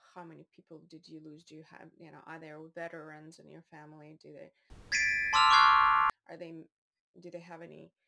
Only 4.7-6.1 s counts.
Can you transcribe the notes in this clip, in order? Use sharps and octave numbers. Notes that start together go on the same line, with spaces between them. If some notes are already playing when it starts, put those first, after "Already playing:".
G#6 A6 B6 C7 D7 D#7
A5 C6 D6 E6 F6 F7
C#6 D6 F6 F#6 G#6 C7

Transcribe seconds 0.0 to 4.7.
how many people did you lose? Do you have, you know, are there veterans in your family? Do they,